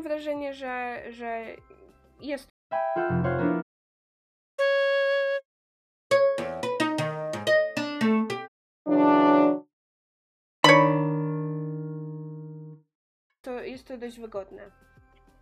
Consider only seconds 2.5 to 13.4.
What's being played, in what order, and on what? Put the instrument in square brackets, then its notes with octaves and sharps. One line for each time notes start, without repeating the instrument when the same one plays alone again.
[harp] E5 G5 G#5 B5
F4 A4 F#5 G6
F1
F4 C5 C#5 F5 F#5
A#3 B3 D4 E4
[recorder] C#5
[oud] C#5
E2
B4
D#4
D#3
G#2
D#5
D4
A3
G4
[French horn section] C#3 E3 F#3 D4
[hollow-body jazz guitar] D#3 D4 [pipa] C#5 B5